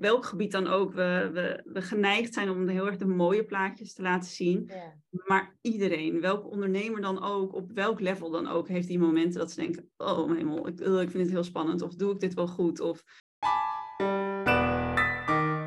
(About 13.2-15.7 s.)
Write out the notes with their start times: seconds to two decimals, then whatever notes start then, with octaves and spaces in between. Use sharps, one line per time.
13.43 G#5 A5 B5 D6
14.00 G3
14.46 E1 B3 D5 F#6 D7 E7
14.97 D#6 E6 A6 B6
15.28 D#3 D6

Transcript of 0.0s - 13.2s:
welk gebied dan ook, we, we, we geneigd zijn om heel erg de mooie plaatjes te laten zien. Maar iedereen, welke ondernemer dan ook, op welk level dan ook, heeft die momenten dat ze denken, oh mijn hemel, ik, ik vind het heel spannend, of doe ik dit wel goed, of